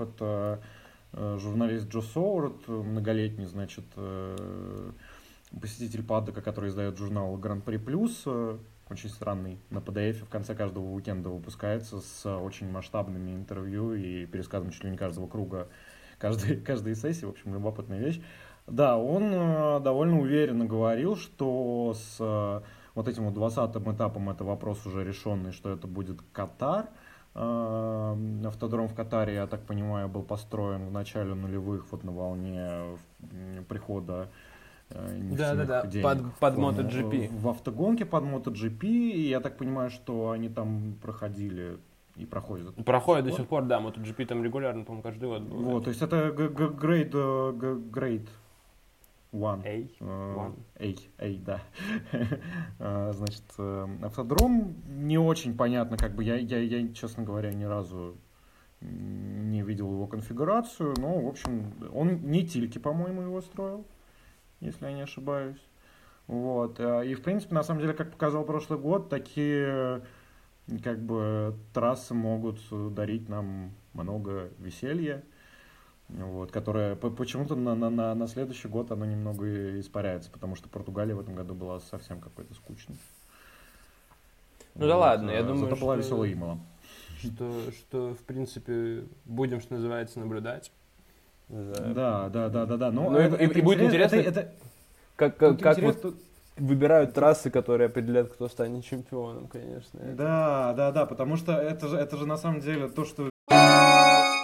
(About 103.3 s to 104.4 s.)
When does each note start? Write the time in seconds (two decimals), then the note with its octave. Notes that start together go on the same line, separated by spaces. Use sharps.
103.51 D3 A3 C#4 F4 F#5 D#6 C#7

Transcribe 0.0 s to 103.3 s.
Это э, журналист Джо Соурт, многолетний, значит, э, посетитель паддока, который издает журнал Гран-при Плюс, э, очень странный, на PDF в конце каждого уикенда выпускается с очень масштабными интервью и пересказом чуть ли не каждого круга каждой, каждой сессии, в общем, любопытная вещь. Да, он довольно уверенно говорил, что с вот этим вот 20-м этапом это вопрос уже решенный, что это будет Катар. Э, Автодром в Катаре, я так понимаю, был построен в начале нулевых, вот на волне прихода э, нефтяных Да-да-да, денег под- под MotoGP. В автогонке под MotoGP, и я так понимаю, что они там проходили и проходят. Проходит до сих пор, да, MotoGP там регулярно, по-моему, каждый год бывает. Вот, то есть это г- г- one. Эй, Э, one. Эй, эй, да. Э, Значит, э, автодром не очень понятно, как бы я, я, я, честно говоря, ни разу не видел его конфигурацию, но, в общем, он не Тильки, по-моему, его строил, если я не ошибаюсь. Вот. И, в принципе, на самом деле, как показал прошлый год, такие как бы трассы могут дарить нам много веселья, вот, которое по- почему-то на, на, на, на следующий год оно немного испаряется, потому что Португалия в этом году была совсем какой-то скучной. Ну да ладно, я э, думаю, Зато была что- веселая Имала. Что, что, в принципе, будем, что называется, наблюдать. за- Да, да, да, да, да. Но Ну, это, и- и это будет интерес- интересно, Это, это- Как, как, как интерес- вот выбирают трассы, которые определяют, кто станет чемпионом, конечно. Это- Да, да, да, потому что это же, это же на самом деле то, что